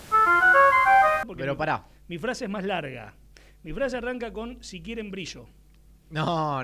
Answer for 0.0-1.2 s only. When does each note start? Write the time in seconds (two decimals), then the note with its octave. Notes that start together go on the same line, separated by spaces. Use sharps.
0.12 A4
0.26 F4
0.41 F#5
0.54 C#5
0.72 C6
0.86 G5
1.03 D#5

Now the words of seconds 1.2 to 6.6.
porque Pero pará. Mi, mi frase es más larga. Mi frase arranca con si quieren brillo. No,